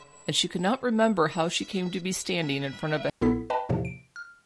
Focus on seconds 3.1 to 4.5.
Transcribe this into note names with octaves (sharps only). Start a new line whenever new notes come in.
B1 A#2 B3 E4 A4 B6
B4 D#5 G5 A5 B5
D#2 A2 C3 F3
D7
F6